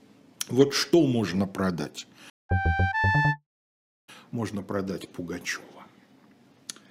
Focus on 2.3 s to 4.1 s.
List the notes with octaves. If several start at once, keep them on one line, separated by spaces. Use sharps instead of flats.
F#2 G5
E2
F#2
A5
G2
D3
D3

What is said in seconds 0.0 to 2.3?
Вот что можно продать?